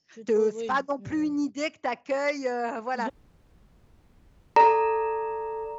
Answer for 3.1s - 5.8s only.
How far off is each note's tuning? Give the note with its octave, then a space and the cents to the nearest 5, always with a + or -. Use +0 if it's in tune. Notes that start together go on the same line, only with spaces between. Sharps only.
A4 +5 D5 +0 A#5 +0